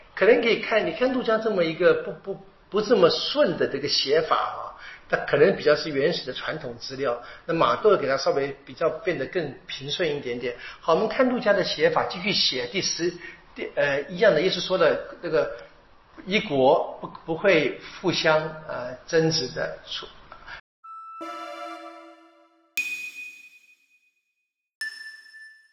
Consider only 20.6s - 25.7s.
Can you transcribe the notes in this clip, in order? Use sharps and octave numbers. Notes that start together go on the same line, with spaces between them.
E6
E4 D5 F5
D#7
A6